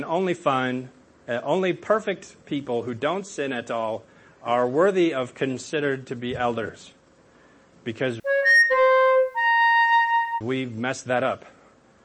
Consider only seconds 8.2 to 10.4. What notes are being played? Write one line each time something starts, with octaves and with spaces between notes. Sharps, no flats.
C#5
A#6
C5
A#5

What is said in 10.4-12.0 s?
we've messed that up